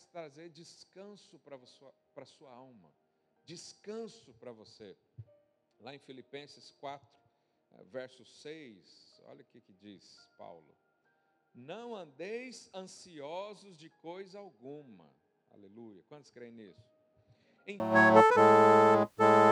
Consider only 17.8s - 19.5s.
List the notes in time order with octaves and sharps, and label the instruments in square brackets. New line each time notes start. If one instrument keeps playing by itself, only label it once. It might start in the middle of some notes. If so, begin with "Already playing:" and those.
Already playing: [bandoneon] A2 F#3 A3
C#5
A4
B4
A2 G#3 A4
A2 G#3 A4